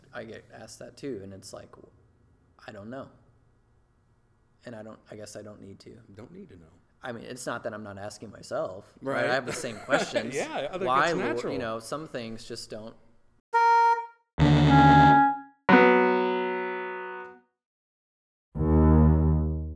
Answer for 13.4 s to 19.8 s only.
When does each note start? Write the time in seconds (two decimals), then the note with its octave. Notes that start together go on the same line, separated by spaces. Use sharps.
13.54 A#4
14.39 D#2 D3
14.69 C#4
15.69 F#3 B3
18.56 D#2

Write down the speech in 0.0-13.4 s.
I get asked that too, and it's like, I don't know, and I don't. I guess I don't need to. Don't need to know. I mean, it's not that I'm not asking myself. Right. I have the same questions. Yeah, Why, it's natural. You know, some things just don't.